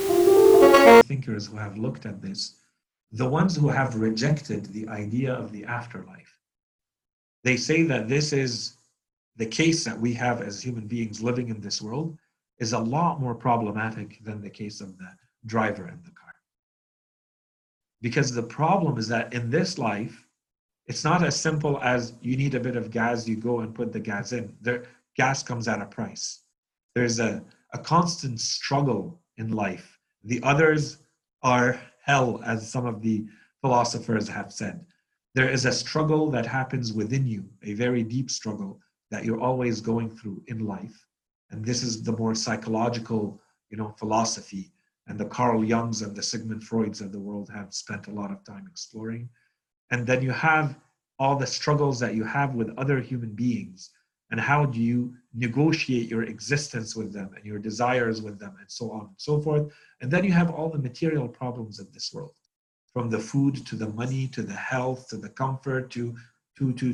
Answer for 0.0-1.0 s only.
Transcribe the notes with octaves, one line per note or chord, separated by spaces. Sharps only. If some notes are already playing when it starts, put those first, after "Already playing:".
Already playing: G4
F4
G4
A4
G4
F4
C#4
C#4
A#3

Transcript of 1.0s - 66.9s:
thinkers who have looked at this, the ones who have rejected the idea of the afterlife, they say that this is the case that we have as human beings living in this world is a lot more problematic than the case of the driver in the car. Because the problem is that in this life, it's not as simple as you need a bit of gas, you go and put the gas in. There, gas comes at a price. There's a a constant struggle in life. The others are hell, as some of the philosophers have said. There is a struggle that happens within you, a very deep struggle that you're always going through in life. And this is the more psychological, you know, philosophy. And the Carl Jungs and the Sigmund Freuds of the world have spent a lot of time exploring. And then you have all the struggles that you have with other human beings and how do you negotiate your existence with them and your desires with them and so on and so forth. And then you have all the material problems of this world from the food to the money to the health to the comfort to to to